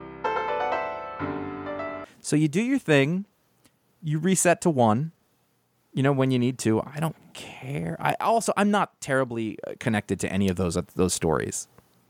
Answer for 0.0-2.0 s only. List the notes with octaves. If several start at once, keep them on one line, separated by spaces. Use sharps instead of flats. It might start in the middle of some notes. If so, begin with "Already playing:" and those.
Already playing: C2 C3 E3 G3
A4 C5
A4 C5
B4 D5
D5 F#5
C5 E5
G1 F#2 D3 G3
D5
E5